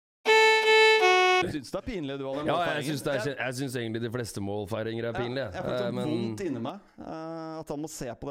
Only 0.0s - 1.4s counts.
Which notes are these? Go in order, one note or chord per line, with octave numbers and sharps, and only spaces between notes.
A4
A4
F#4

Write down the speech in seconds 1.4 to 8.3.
Du syns det er pinlig, du, Allen? Ja, jeg syns, det er, jeg syns egentlig de fleste målfeiringer er pinlige. Ja, jeg får fått så men vondt inni meg eh, at han må se på